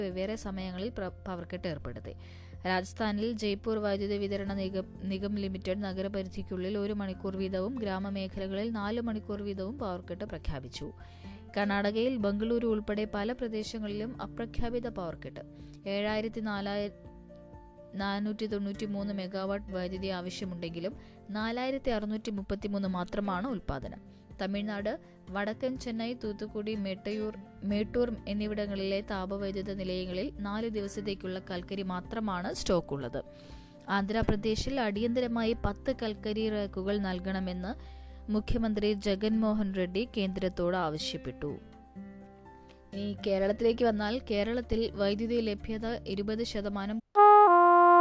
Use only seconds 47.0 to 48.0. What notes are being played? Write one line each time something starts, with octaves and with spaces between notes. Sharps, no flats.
G#4
F4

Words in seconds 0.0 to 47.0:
വെവ്വേറെ സമയങ്ങളിൽ പവർക്കെട്ട് ഏർപ്പെടുത്തി. രാജസ്ഥാനിൽ ജയ്പൂർ വൈദ്യുതി വിതരണ നിഗം നിഗം ലിമിറ്റഡ് നഗരപരിധിക്കുള്ളിൽ ഒരു മണിക്കൂർ വീതവും ഗ്രാമമേഖലകളിൽ നാല് മണിക്കൂർ വീതവും പവർക്കെട്ട് പ്രഖ്യാപിച്ചു. കർണാടകയിൽ ബംഗളൂരു ഉൾപ്പെടെ പല പ്രദേശങ്ങളിലും അപ്രഖ്യാപിത പവർക്കെട്ട് ഏഴായിരത്തി നാലായിരം നാനൂറ്റി തൊണ്ണൂറ്റി മൂന്ന് മെഗാവാട്ട് വൈദ്യുതി ആവശ്യമുണ്ടെങ്കിലും നാലായിരത്തി അറുന്നൂറ്റി മുപ്പത്തിമൂന്ന് മാത്രമാണ് ഉൽപ്പാദനം. തമിഴ്നാട് വടക്കൻ ചെന്നൈ തൂത്തുക്കുടി മേട്ടയൂർ മേട്ടൂർ എന്നിവിടങ്ങളിലെ താപവൈദ്യുത നിലയങ്ങളിൽ നാല് ദിവസത്തേക്കുള്ള കൽക്കരി മാത്രമാണ് സ്റ്റോക്ക് ഉള്ളത് ആന്ധ്രാപ്രദേശിൽ അടിയന്തരമായി പത്ത് കൽക്കരി റാക്കുകൾ നൽകണമെന്ന് മുഖ്യമന്ത്രി ജഗൻമോഹൻ റെഡ്ഡി കേന്ദ്രത്തോട് ആവശ്യപ്പെട്ടു. ഇനി കേരളത്തിലേക്ക് വന്നാൽ കേരളത്തിൽ വൈദ്യുതി ലഭ്യത ഇരുപത് ശതമാനം